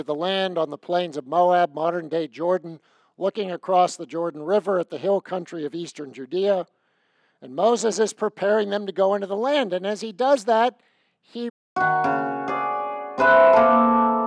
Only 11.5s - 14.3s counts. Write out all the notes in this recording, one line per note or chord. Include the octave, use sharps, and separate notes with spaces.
D#3 F#4
C#3
G#4 D5
C4 G#4 B4 E5
A#3 A4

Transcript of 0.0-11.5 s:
of the land, on the plains of Moab, modern day Jordan, looking across the Jordan River at the hill country of eastern Judea. And Moses is preparing them to go into the land. And as he does that, he